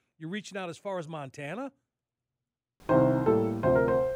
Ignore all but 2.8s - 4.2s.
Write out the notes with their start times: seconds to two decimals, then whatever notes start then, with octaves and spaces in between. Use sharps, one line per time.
2.89 C2 C3 D#3 C5
3.26 A2 G3 A#3 A4
3.63 D2 C3 F3 C5
3.75 A#4
3.88 C5